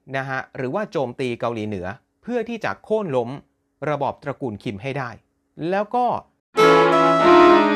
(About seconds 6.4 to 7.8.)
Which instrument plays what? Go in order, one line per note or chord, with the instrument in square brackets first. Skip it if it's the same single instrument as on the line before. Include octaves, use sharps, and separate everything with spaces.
[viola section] E3 C#4 F4 [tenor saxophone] A4
[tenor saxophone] E5
[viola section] G#3 D4 D#4 [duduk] F4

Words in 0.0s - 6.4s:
นะฮะหรือว่าโจมตีเกาหลีเหนือเพื่อที่จะโค่นล้มระบอบตระกูลคิมให้ได้แล้วก็